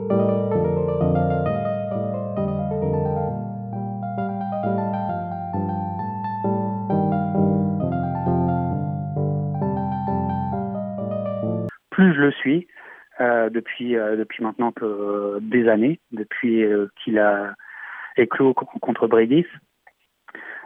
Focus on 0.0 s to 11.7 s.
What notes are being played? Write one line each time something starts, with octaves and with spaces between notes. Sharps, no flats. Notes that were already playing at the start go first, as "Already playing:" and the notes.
Already playing: A2 G3 A4 A#4
A2 G3 D5
D#5
D5
F2 D3 F3 A4
A#4
C5
D5
F2 D3 F3 D#5
F5
F5
A2 G3 D#5
F5
D#5
A2 G3 D5
C5
F2 D3 G3 D#5
D#5
F5
A4
F2 D3 G3 A#4
A5
G5
F5
A#2 G3
A#2 G3 G5
F5
A2 G3 F5
G5
G5
D#5
A2 G3 F5
A5
G5
G2 F3 F5
G5
G2 F3 A5
G5
A2 G3 A5
A5
A2 G3
G2 D#3 G3 G5
F5
G2 D#3 G3
F2 C3 F3 D#5
F5
G5
A5
F2 C3 F3 G5
F5
G2 D3 G3
G2 D3 G3
G5
F2 C3 G3 A5
G5
G5
F2 C3 G3 A5
G5
A2 G3 F5
D#5
A2 G3 D5
D#5
D5
A2 F3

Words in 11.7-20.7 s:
plus je le suis depuis depuis maintenant que des années, depuis qu'il a éclos contre Bradis.